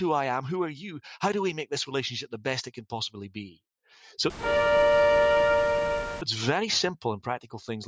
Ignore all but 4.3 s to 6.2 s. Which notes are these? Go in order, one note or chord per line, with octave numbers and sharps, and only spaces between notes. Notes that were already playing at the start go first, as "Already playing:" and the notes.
A#4 D5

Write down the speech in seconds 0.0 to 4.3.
who I am. Who are you? How do we make this relationship the best it can possibly be? So